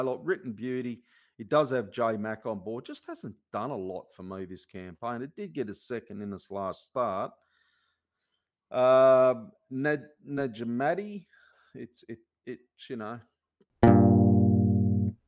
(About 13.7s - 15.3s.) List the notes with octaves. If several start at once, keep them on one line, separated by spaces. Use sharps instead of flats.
G2 A#2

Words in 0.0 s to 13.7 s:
like Written Beauty, it does have J Mac on board. Just hasn't done a lot for me this campaign. It did get a second in its last start. Uh, Najamati, it's it it's you know,